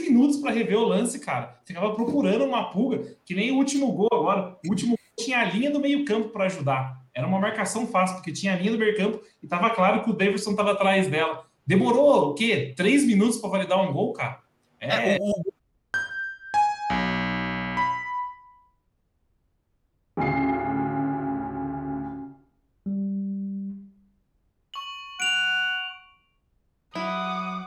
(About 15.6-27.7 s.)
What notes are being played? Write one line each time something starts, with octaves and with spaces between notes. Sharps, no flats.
G6
G#5
B1
B5
A1 D2 C#3 C7
G3
C#6 F#7
F#5 D7 F7
F#3 E4 F#5 D6 D#6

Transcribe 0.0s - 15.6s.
minutos para rever o lance, cara. Ficava procurando uma pulga, que nem o último gol agora. O último gol tinha a linha do meio-campo para ajudar. Era uma marcação fácil, porque tinha a linha do meio-campo e tava claro que o Davidson estava atrás dela. Demorou o quê? Três minutos para validar um gol, cara? É, é o,